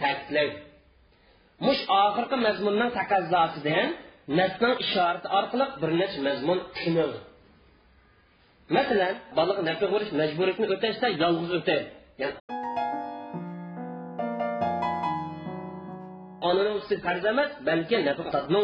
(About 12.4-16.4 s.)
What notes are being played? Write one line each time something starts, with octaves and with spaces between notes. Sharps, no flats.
B3 G#5
A#5
F5 G#5
D4
F3
B3
A#3 D5 F5
D5 F5
F2 F5 G#5
G#5 B5
D#3 G#5 B5
F#3
F#3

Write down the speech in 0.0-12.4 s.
ta'kidlaydi mush oxirgi mazmunning taqozzosidan nasning ishorati orqali bir necha mazmun tushunildi. Masalan baliq nafi ko'rish majburiyatni o'tashda yolg'iz o'taydi ya'ni